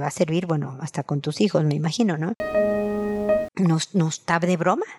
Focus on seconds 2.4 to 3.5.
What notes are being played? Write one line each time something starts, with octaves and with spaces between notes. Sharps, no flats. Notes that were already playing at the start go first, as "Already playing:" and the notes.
Already playing: D#5
G#3 D#5
D#5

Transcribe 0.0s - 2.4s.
va a servir, bueno, hasta con tus hijos, me imagino, ¿no?